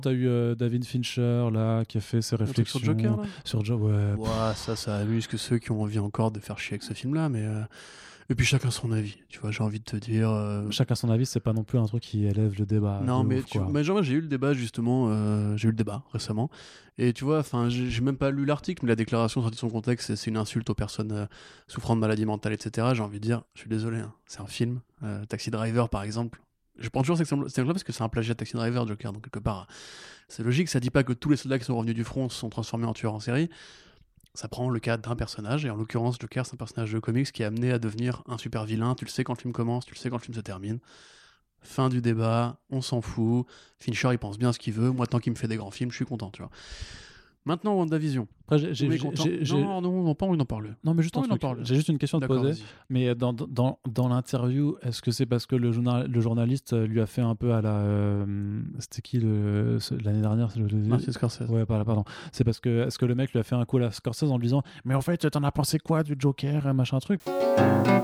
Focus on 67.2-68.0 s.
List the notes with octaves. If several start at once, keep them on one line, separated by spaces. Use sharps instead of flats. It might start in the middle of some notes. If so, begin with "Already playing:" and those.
C#4 F#4
A3 B3 G4
G#2 C3 E4 F4
B2 G3 B3